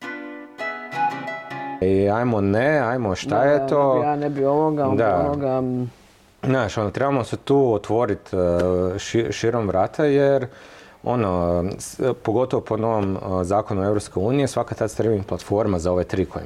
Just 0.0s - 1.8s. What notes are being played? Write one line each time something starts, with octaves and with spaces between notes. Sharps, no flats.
B3 D4 F4 B4
B3 G#4 E5
C#3 E3 F#3 B3 B4 G#5
A#2 C#3 E3 G3 C4
E5
C#3 G3 C#4 F4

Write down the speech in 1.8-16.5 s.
i ajmo ne, ajmo šta je to. Ne bi ja, ne bi ovoga, da. onoga. Znaš, ono, trebamo se tu otvoriti e, širom vrata jer ono, pogotovo po novom e, zakonu Europske unije, svaka ta streaming platforma za ove tri koje